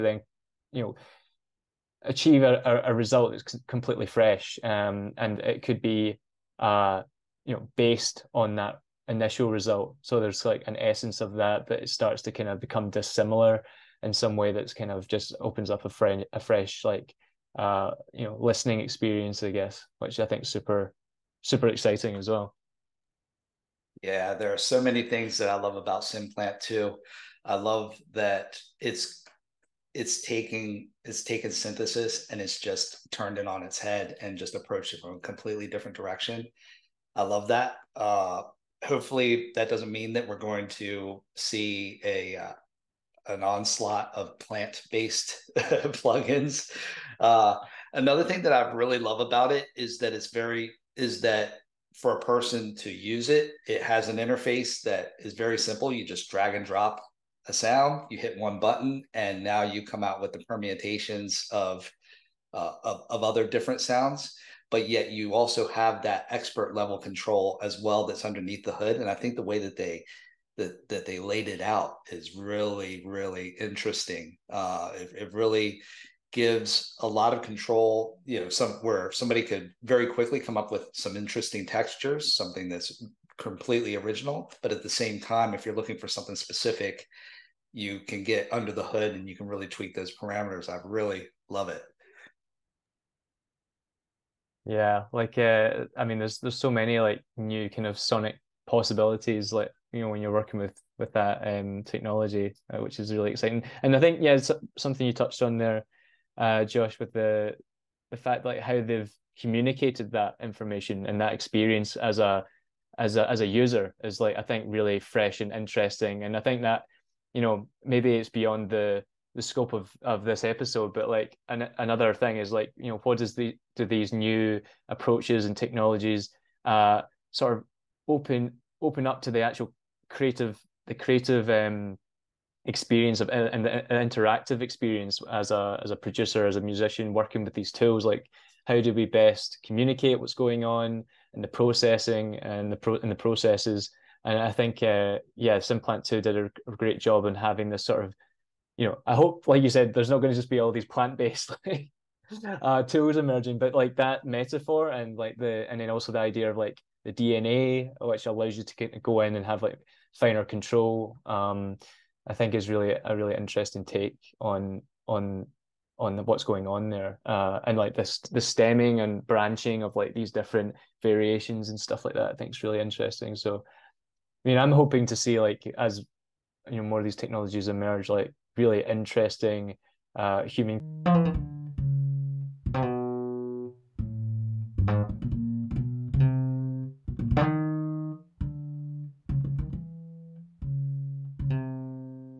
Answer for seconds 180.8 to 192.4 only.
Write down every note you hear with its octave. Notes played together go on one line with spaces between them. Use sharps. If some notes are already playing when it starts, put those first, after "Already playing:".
Already playing: D#3
F3
E3
D#3
D3
C#3
B2
C3
B2
A2
G2
G#2
A2
B2
A#2
A#2
B2
C#3
C3
B2
A#2
B2
D3
D#3
D3
C#3
C#3
D#3
E3
C#3
C#3
C3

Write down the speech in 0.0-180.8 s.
then you know achieve a, a result that's completely fresh. Um, and it could be uh, you know based on that initial result. So there's like an essence of that but it starts to kind of become dissimilar in some way that's kind of just opens up a fresh a fresh like uh you know listening experience i guess which i think super super exciting as well. Yeah there are so many things that i love about Synplant too. I love that it's it's taking it's taken synthesis and it's just turned it on its head and just approached it from a completely different direction. I love that. Uh, hopefully, that doesn't mean that we're going to see a uh, an onslaught of plant based plugins. Uh, another thing that I really love about it is that it's very is that for a person to use it, it has an interface that is very simple. You just drag and drop a sound, you hit one button, and now you come out with the permutations of, uh, of, of other different sounds. But yet you also have that expert level control as well that's underneath the hood. And I think the way that they that that they laid it out is really really interesting. Uh, it, it really gives a lot of control you know some where somebody could very quickly come up with some interesting textures something that's completely original but at the same time if you're looking for something specific you can get under the hood and you can really tweak those parameters. I really love it. Yeah, like uh, I mean, there's there's so many like new kind of sonic possibilities, like you know when you're working with with that um technology, uh, which is really exciting. And I think yeah, something you touched on there, uh, Josh, with the the fact like how they've communicated that information and that experience as a as a as a user is like I think really fresh and interesting. And I think that you know maybe it's beyond the the scope of of this episode but like an, another thing is like you know what does the do these new approaches and technologies uh sort of open open up to the actual creative the creative um experience of and the interactive experience as a as a producer as a musician working with these tools? Like how do we best communicate what's going on and the processing and the pro and the processes and I think, uh, yeah, Synplant 2 did a, a great job in having this sort of, you know, I hope, like you said, there's not going to just be all these plant based like, uh, tools emerging, but like that metaphor and like the, and then also the idea of like the DNA, which allows you to go in and have like finer control. Um, I think is really a really interesting take on on on what's going on there uh, and like this the stemming and branching of like these different variations and stuff like that i think is really interesting so I mean, I'm hoping to see like as you know more of these technologies emerge, like really interesting uh, human